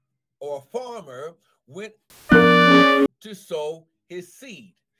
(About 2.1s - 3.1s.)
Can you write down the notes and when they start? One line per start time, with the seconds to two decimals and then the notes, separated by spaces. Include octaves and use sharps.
2.32 F3 B3 D4 A#4 D5 F#6
2.67 C#4 G#4